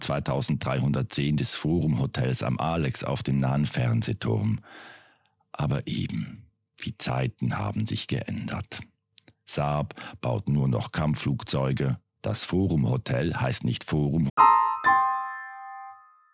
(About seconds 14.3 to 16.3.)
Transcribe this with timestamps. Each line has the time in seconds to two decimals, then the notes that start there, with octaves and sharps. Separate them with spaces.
14.37 A5 A#5 C6 D#6 E6
14.84 G5 C6 A6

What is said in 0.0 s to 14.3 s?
2310 des Forum Hotels am Alex auf den nahen Fernsehturm. Aber eben, die Zeiten haben sich geändert. Saab baut nur noch Kampfflugzeuge. Das Forum Hotel heißt nicht Forum